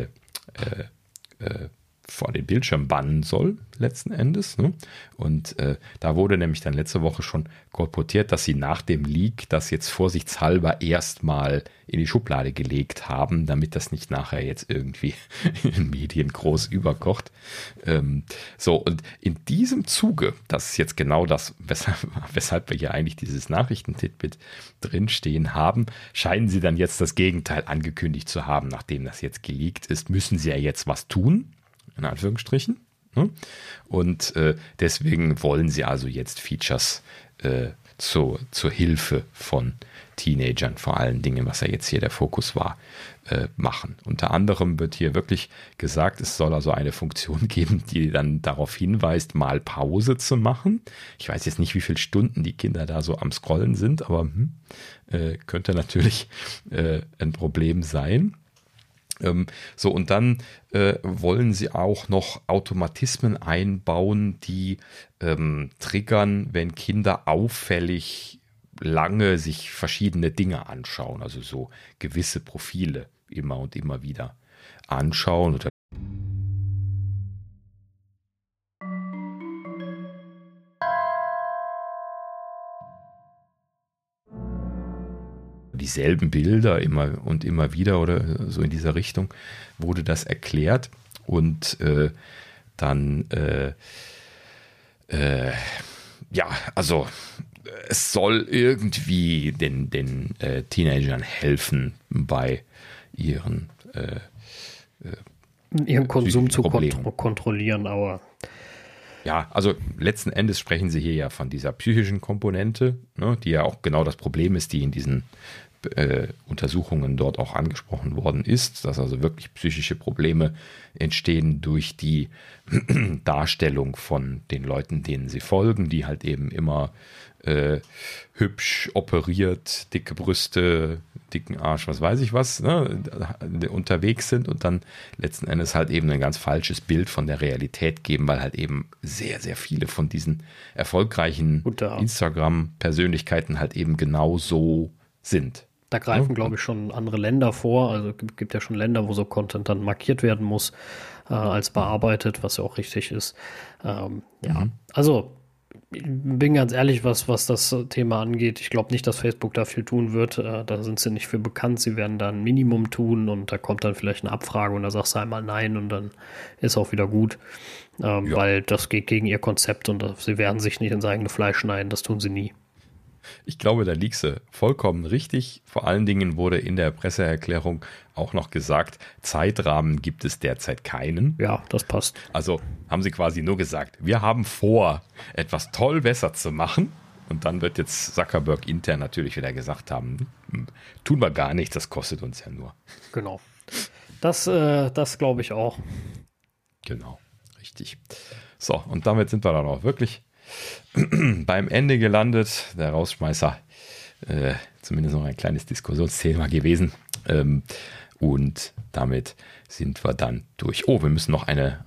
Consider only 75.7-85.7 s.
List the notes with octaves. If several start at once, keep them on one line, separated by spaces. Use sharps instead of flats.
D#1 G2
F#3
D4
E4
F3
C#5
E5 F5 B5 C6 G6 G#6
B1 D3 F3 A3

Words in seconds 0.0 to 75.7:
äh, äh vor den Bildschirm bannen soll, letzten Endes. Ne? Und äh, da wurde nämlich dann letzte Woche schon kolportiert, dass sie nach dem Leak das jetzt vorsichtshalber erstmal in die Schublade gelegt haben, damit das nicht nachher jetzt irgendwie in den Medien groß überkocht. Ähm, so, und in diesem Zuge, das ist jetzt genau das, weshalb, weshalb wir hier eigentlich dieses Nachrichtentitbit drinstehen haben, scheinen sie dann jetzt das Gegenteil angekündigt zu haben, nachdem das jetzt geleakt ist, müssen sie ja jetzt was tun in Anführungsstrichen. Ne? Und äh, deswegen wollen sie also jetzt Features äh, zu, zur Hilfe von Teenagern, vor allen Dingen, was ja jetzt hier der Fokus war, äh, machen. Unter anderem wird hier wirklich gesagt, es soll also eine Funktion geben, die dann darauf hinweist, mal Pause zu machen. Ich weiß jetzt nicht, wie viele Stunden die Kinder da so am Scrollen sind, aber hm, könnte natürlich ein Problem sein. Ähm, so, und dann äh, wollen sie auch noch Automatismen einbauen, die ähm, triggern, wenn Kinder auffällig lange sich verschiedene Dinge anschauen, also so gewisse Profile immer und immer wieder anschauen oder